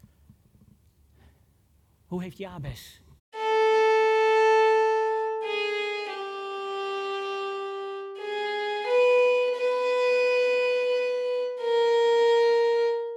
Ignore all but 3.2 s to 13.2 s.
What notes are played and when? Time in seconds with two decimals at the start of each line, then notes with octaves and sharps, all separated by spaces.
3.37 A4
5.44 G#4
6.12 G4
8.19 G#4
8.86 B4
9.56 B4
11.62 A#4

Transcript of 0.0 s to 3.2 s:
Hoe heeft Jabes